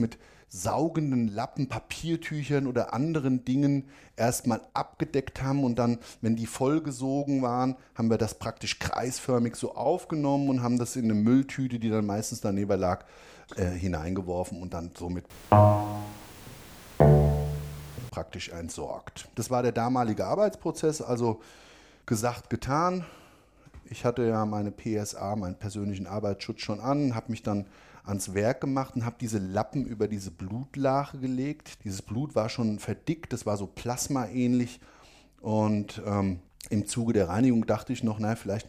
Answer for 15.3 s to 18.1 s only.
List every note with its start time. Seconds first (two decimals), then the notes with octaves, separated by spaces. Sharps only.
15.52 G#2
17.00 D2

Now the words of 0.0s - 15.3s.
mit saugenden Lappen, Papiertüchern oder anderen Dingen erstmal abgedeckt haben und dann, wenn die vollgesogen waren, haben wir das praktisch kreisförmig so aufgenommen und haben das in eine Mülltüte, die dann meistens daneben lag, äh, hineingeworfen und dann somit